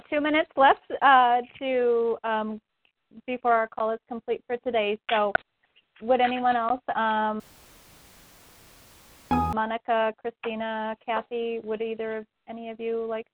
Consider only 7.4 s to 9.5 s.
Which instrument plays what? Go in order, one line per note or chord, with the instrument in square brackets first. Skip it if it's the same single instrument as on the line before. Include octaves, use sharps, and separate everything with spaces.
[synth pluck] E2 B3 D#6 [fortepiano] G#5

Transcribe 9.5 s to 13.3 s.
Monica, Christina, Kathy, would either of any of you like